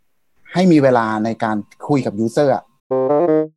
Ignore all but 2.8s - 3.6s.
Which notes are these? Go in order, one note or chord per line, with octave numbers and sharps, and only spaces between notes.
C3
D3
F3
D#3